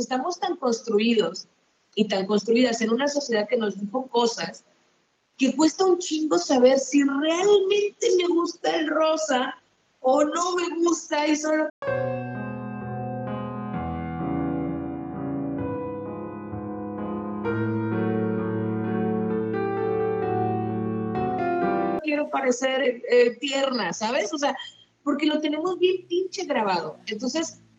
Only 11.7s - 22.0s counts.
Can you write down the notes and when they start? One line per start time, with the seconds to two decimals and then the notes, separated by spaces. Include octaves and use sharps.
11.82 C#5
11.87 B2 C5
12.35 G#3
12.81 B2
13.27 G#3
13.73 E2
14.19 C#3 E3 G3
14.66 E2
15.13 C#3 E3 G3
15.58 G#2 B4
16.05 F3 G#3
16.52 G#2
16.98 F3 G#3
17.44 A2 A#4
17.91 F#3 A3
18.38 A2
18.84 F#3 A3
19.29 A2 A4
19.53 G4
19.77 A3 A4
19.80 F#3
20.00 G4
20.22 A2 F#4
20.69 F#3 A3
21.15 C3 F#4
21.38 F4
21.61 E3 G3 G4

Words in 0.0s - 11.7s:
Estamos tan construidos y tan construidas en una sociedad que nos dijo cosas que cuesta un chingo saber si realmente me gusta el rosa o no me gusta y solo